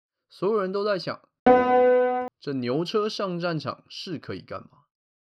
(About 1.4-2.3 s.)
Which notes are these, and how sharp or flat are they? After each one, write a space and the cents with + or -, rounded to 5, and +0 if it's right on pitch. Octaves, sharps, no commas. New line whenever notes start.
B3 +25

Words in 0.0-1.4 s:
所有人都在想。